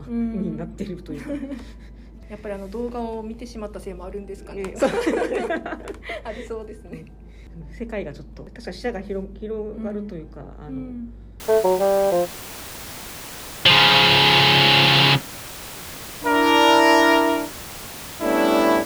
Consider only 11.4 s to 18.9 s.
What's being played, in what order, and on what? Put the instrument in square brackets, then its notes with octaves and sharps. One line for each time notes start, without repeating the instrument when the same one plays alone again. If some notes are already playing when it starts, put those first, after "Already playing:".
[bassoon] A3
F#3
G3
F3
[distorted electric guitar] C#3 F3
[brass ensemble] D4 E4 A#4
G3 A3 B3 C#4 D4 E4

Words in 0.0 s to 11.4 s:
風になってるというか、やっぱりあの動画を見てしまったせいもあるんですかね。ねありそうですね。世界がちょっと確か視野が広広がるというか、あの、うん。